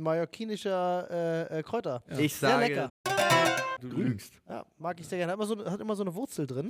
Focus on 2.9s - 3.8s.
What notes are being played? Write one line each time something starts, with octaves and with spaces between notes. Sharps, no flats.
F#4 G4
G3 F4 F5
E3 C4 E4 F#4
C5 F5 F#5
C5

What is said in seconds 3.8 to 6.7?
du lügst. Ja, mag ich sehr gerne. Hat immer, so, hat immer so eine Wurzel drin.